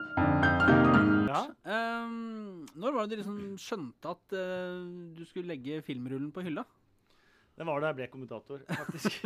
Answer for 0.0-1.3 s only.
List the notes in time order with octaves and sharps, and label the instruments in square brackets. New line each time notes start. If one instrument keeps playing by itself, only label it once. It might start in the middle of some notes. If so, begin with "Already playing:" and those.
Already playing: [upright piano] F6
F2 D3
F2 G6
F6
C3 D#3 A#3 D#4 G6
D#6
G#2 F6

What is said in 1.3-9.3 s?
Ja. Eh, når var det du liksom skjønte at uh, du skulle legge filmrullen på hylla? Det var da jeg ble kommentator, faktisk.